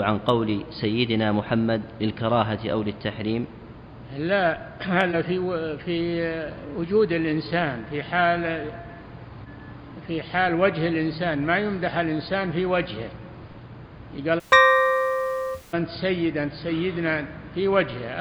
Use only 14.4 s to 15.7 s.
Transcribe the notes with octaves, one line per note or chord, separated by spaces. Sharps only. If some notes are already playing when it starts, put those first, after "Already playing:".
C5 D6 A#6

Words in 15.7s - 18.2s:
أنت سيد أنت سيدنا في وجهه.